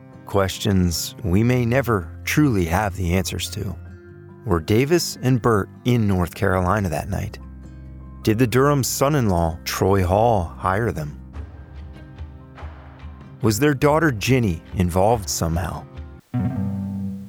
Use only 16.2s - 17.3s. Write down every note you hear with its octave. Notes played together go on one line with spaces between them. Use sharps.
B2
F#2
B2
C3
G2